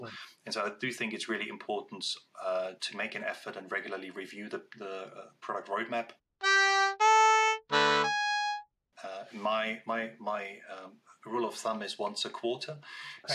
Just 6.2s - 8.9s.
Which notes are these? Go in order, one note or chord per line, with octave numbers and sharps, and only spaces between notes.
G4 G5
A4
D3 A3 B4
G#5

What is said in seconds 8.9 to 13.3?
Uh, my my my um, rule of thumb is once a quarter. Okay.